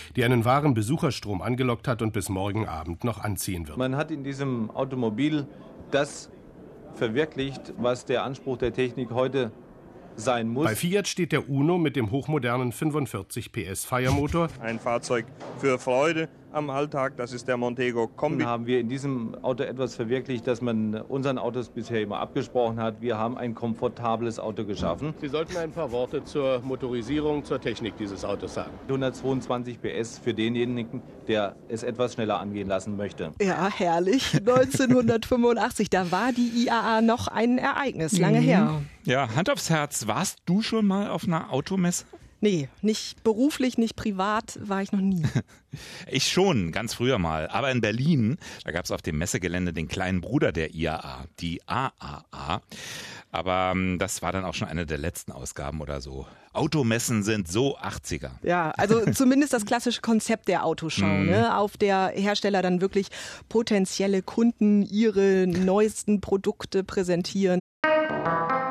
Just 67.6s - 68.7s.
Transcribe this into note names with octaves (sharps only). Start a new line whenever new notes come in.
D#4
D2
E3
C4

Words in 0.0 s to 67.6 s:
die einen wahren Besucherstrom angelockt hat und bis morgen Abend noch anziehen wird. Man hat in diesem Automobil das verwirklicht, was der Anspruch der Technik heute sein muss. Bei Fiat steht der Uno mit dem hochmodernen 45 PS Feiermotor. Ein Fahrzeug für Freude am Alltag, das ist der Montego Kombi. Haben wir in diesem Auto etwas verwirklicht, das man unseren Autos bisher immer abgesprochen hat. Wir haben ein komfortables Auto geschaffen. Sie sollten ein paar Worte zur Motorisierung, zur Technik dieses Autos sagen. 122 PS für denjenigen, der es etwas schneller angehen lassen möchte. Ja, herrlich. 1985, da war die IAA noch ein Ereignis, lange Mhm. her. Ja, Hand aufs Herz, warst du schon mal auf einer Automesse? Nee, nicht beruflich, nicht privat war ich noch nie. Ich schon, ganz früher mal. Aber in Berlin, da gab es auf dem Messegelände den kleinen Bruder der IAA, die AAA. Aber ähm, das war dann auch schon eine der letzten Ausgaben oder so. Automessen sind so 80er. Ja, also zumindest das klassische Konzept der Autoschau, Mhm. ne? auf der Hersteller dann wirklich potenzielle Kunden ihre neuesten Produkte präsentieren.